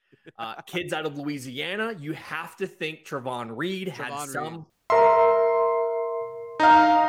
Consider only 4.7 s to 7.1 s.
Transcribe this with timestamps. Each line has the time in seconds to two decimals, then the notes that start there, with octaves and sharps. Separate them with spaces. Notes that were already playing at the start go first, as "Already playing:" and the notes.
4.90 A#4 E5 C6
6.60 D#4 F5 A#5 F6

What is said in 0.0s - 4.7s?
Uh, kids out of Louisiana, you have to think Trovon Reed had Trovon some Reed.